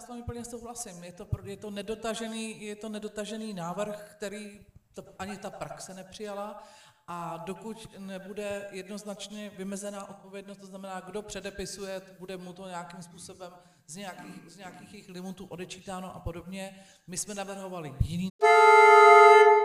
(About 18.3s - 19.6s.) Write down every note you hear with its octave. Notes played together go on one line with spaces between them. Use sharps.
G#4 A4 F5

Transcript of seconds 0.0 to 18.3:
s vámi plně souhlasím. Je to, je to, nedotažený, je to nedotažený návrh, který to, ani ta praxe nepřijala a dokud nebude jednoznačně vymezená odpovědnost, to znamená, kdo předepisuje, bude mu to nějakým způsobem z nějakých, z nějakých jejich limitů odečítáno a podobně. My jsme navrhovali jiný